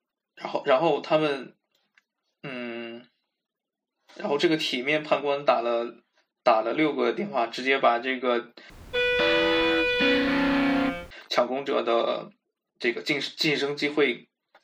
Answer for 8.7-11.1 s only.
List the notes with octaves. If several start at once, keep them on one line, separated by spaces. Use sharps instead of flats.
B4
E4 D5
B3 C#4
F3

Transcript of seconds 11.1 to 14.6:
抢攻者的这个晋晋升机会